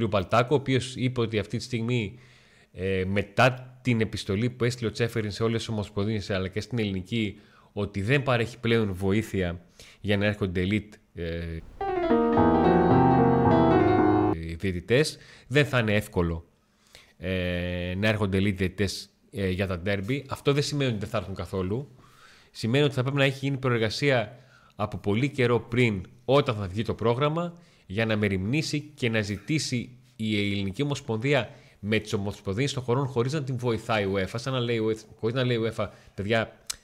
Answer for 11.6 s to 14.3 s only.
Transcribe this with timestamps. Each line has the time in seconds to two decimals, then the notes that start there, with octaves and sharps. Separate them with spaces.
11.81 G4
11.88 F#4
11.96 F4
12.03 E4
12.10 A#3 D#4
12.33 D#4
12.37 E2 E4
12.54 G4
12.64 F3 F#4
12.90 C3 G4
13.11 F#4
13.18 A#3
13.45 E2
13.51 E4
13.71 G#2 F#4
13.80 F4
13.87 F#4
13.98 G#2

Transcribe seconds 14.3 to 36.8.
διαιτητές, δεν θα είναι εύκολο ε, να έρχονται elite διαιτητές ε, για τα derby. Αυτό δεν σημαίνει ότι δεν θα έρθουν καθόλου. Σημαίνει ότι θα πρέπει να έχει γίνει προεργασία από πολύ καιρό πριν όταν θα βγει το πρόγραμμα για να μεριμνήσει και να ζητήσει η Ελληνική Ομοσπονδία με τις ομοσπονδίες των χωρών χωρίς να την βοηθάει η UEFA. Σαν να λέει, χωρίς να λέει η UEFA, παιδιά,